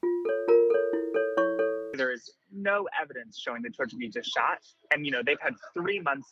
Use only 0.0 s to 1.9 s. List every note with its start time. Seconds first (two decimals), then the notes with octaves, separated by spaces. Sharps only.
0.03 F4
0.25 A4 C#5
0.48 F4 A#4 A#5
0.70 A4 C#5
0.93 E4
1.14 A4 C#5
1.37 E4 C#5 C#6
1.59 A4 C#5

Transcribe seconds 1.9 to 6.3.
there is no evidence showing that Tortuguita shot, and you know they've had three months